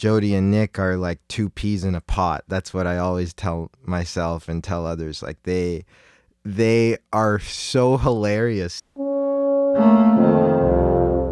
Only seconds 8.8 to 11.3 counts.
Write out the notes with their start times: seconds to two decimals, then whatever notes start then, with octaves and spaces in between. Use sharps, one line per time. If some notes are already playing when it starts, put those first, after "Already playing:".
8.98 C#4
9.75 A3 A#3
10.17 F2 D#3
10.60 C2